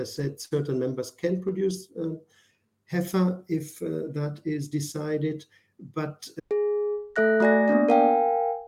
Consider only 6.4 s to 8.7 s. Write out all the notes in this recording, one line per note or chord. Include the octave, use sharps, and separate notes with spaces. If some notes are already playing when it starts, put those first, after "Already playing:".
G#4
A3 A4 E5 F#6 A#6
A3 F#4 D5 G#5 A#6
A#3 B3 D4 D5
A#4 F5 G5 G#5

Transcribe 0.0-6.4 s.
I said, certain members can produce HEFA if that is decided. But